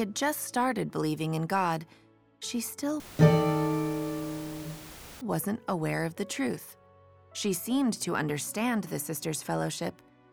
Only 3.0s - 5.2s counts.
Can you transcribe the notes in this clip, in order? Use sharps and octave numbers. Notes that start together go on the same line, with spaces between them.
D#3 A4 D5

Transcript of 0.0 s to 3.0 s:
had just started believing in God, she still